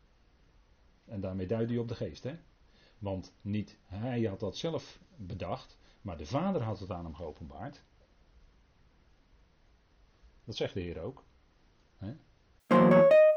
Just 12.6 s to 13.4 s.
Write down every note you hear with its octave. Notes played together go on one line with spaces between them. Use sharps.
E2 B2 F#3 A#3 C5
C#5
D#5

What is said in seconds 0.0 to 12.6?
En daarmee duidde hij op de geest, hè. Want niet hij had dat zelf bedacht, maar de Vader had het aan hem geopenbaard. Dat zegt de Heer ook. Hè?